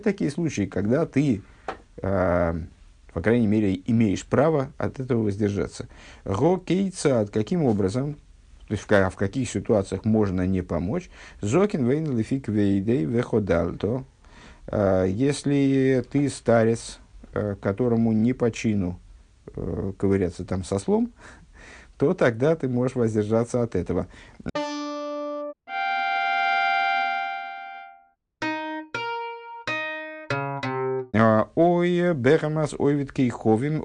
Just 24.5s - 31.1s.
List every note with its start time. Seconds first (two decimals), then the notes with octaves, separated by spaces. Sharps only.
24.55 D4
25.70 F5 G5
28.42 D#4
28.94 A#4
29.67 D#4
30.30 C#3
30.63 C3